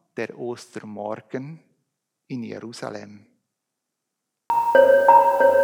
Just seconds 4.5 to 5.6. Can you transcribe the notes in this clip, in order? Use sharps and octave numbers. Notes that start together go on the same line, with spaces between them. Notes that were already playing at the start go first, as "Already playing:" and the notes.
Already playing: A#5
C#5
A#5
C#5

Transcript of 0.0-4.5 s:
der Ostermorgen in Jerusalem.